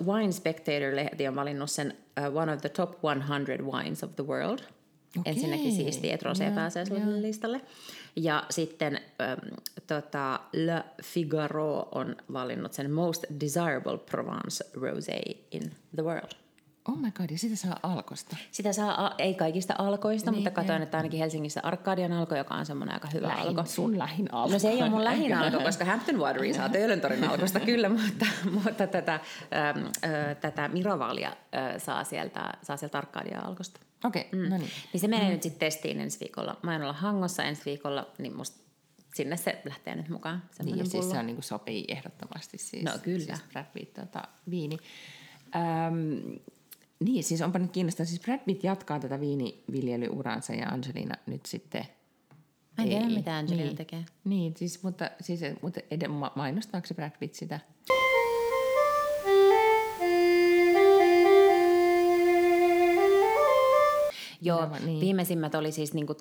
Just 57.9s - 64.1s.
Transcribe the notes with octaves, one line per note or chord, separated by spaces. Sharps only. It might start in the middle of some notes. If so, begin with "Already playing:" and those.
Already playing: C5
A#4
C5
D5
G4
A4
F4
G4
F4
G4
F4
G4
A4
D5
C5
D5